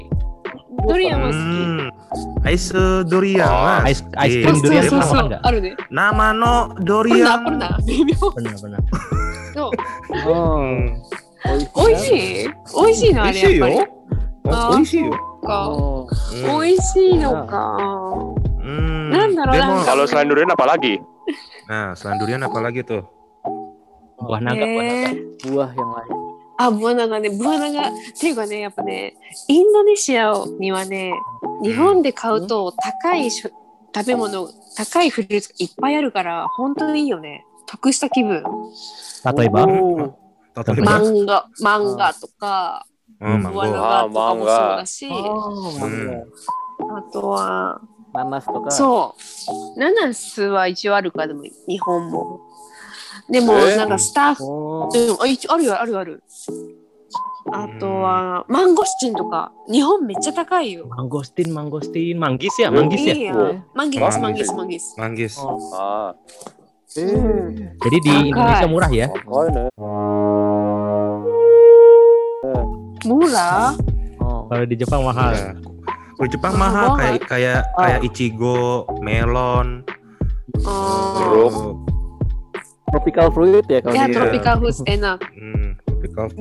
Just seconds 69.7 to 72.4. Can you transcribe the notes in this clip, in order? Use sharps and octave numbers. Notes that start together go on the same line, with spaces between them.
G#2
A#4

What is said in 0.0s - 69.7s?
Durian mas. Hmm. Aisu durian. Oh, ice, ice cream yeah. durian so, so, so. enggak? Aduh deh. Nama no durian. Pernah, pernah. pernah, pernah. So. Oh. Oishi. Oishi no are. Oishi yo. Oishi yo. Oh. Oishi no ka. Hmm. hmm. hmm. Nanda Demo, kalau selain durian apa lagi? Nah, selain durian apa lagi tuh? Buah naga, buah naga. Buah yang lain. あ、ブアナがね、ブアナが、っていうかね、やっぱね、インドネシアにはね、日本で買うと高いしょ食べ物、高いフルーツがいっぱいあるから、本当にいいよね。得した気分。例えば？Oh. ガ、マンガとか、Oh, ブアナ mango. ガとかもそうだし、Oh. あとは、Nanas tuh kan. そう、ナナスは一応あるか、でも日本も。でも、え？ーなんかスタッフ、おー。うん、あ一応あるよあるよある。あとはマンゴスチンとか日本めっちゃ高いよ。Mangostin, Jadi di Indonesia murah ya.